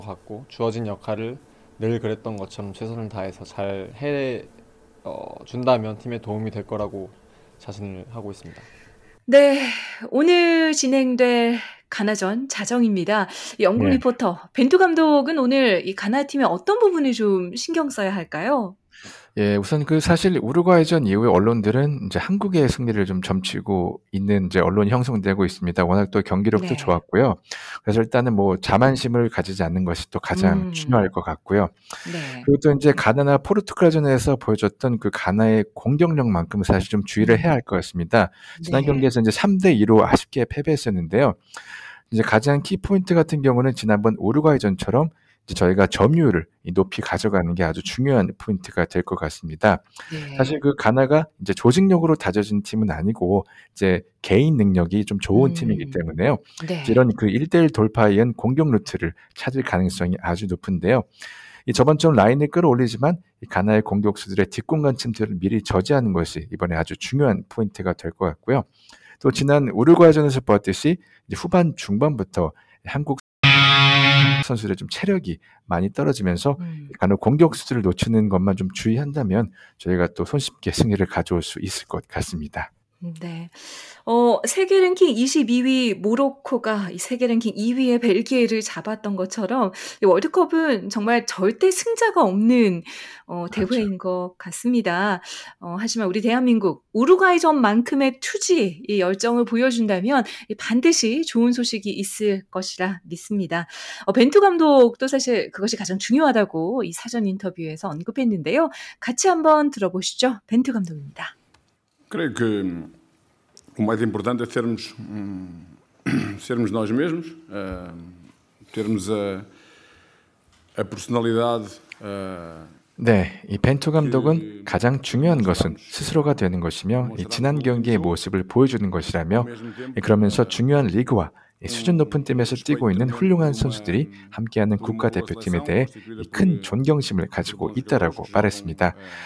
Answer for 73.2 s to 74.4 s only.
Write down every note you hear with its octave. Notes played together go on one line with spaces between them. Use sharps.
C#3